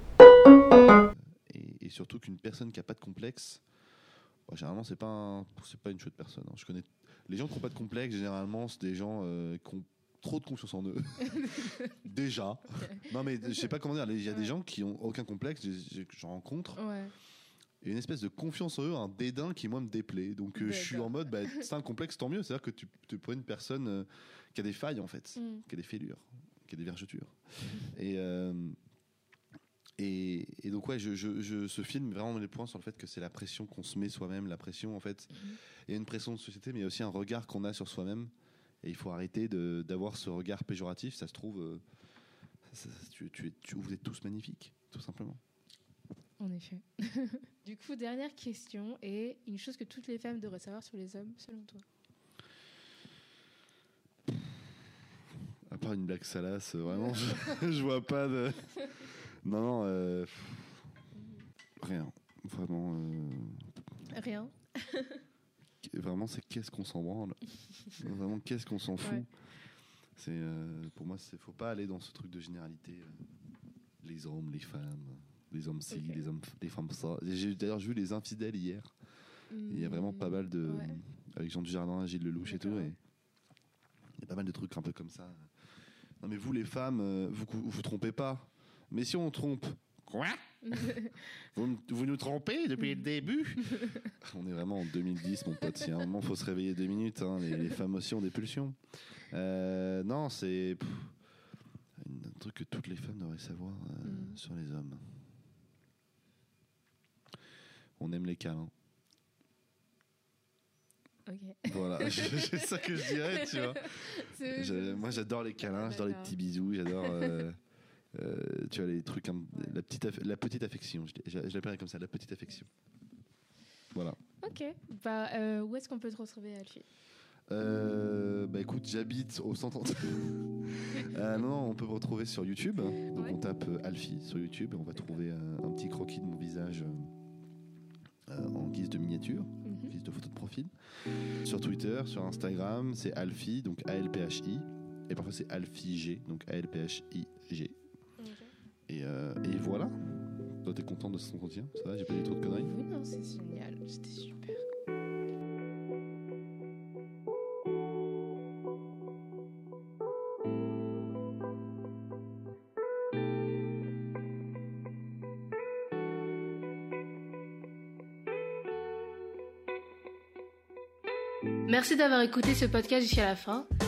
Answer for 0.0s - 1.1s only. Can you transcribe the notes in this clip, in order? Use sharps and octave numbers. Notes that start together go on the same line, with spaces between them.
B4
C#4
B3
G#3